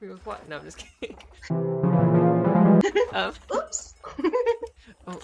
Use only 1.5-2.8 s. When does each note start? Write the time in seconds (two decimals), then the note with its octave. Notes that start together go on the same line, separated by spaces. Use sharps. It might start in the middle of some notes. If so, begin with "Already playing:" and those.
Already playing: C3 E3
1.83 C#3 F3
1.93 E3
1.99 A#2 C#3
2.14 C#3 F3
2.36 F3
2.44 E3 G3
2.55 F3 G#3
2.65 E3 G3